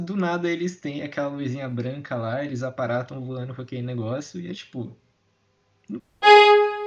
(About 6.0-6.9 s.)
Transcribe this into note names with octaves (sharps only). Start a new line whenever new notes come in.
G#4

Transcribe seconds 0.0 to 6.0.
do nada eles têm aquela luzinha branca lá, eles aparatam voando com aquele negócio e é tipo. Não